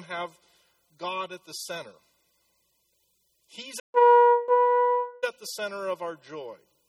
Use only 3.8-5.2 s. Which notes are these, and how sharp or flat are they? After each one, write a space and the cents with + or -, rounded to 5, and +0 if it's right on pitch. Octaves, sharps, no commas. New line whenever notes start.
B4 -45
B4 -15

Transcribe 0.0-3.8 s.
have God at the center. He's